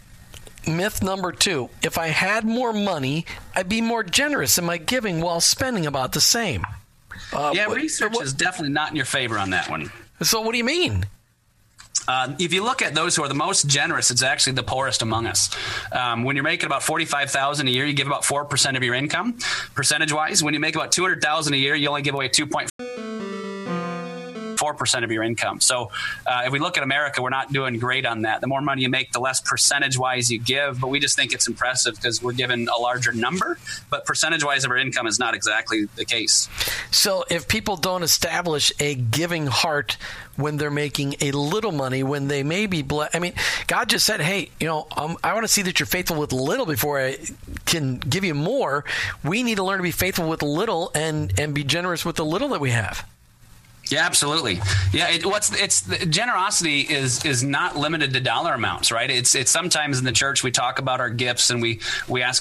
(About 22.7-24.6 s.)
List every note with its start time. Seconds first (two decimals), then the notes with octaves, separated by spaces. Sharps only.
22.79 B3 B4
22.97 A3 A4
23.20 G3 G4
23.32 A4
23.43 G3 G4
23.66 F3 B3 B4
24.35 A3 A4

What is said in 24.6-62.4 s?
four percent of your income. So, uh, if we look at America, we're not doing great on that. The more money you make, the less percentage-wise you give. But we just think it's impressive because we're given a larger number. But percentage-wise of our income is not exactly the case. So, if people don't establish a giving heart when they're making a little money, when they may be blessed. I mean, God just said, hey, you know, um, I want to see that you're faithful with little before I can give you more. We need to learn to be faithful with little and and be generous with the little that we have. Yeah, absolutely. Yeah, it, what's it's generosity is is not limited to dollar amounts, right? It's it's sometimes in the church we talk about our gifts and we we ask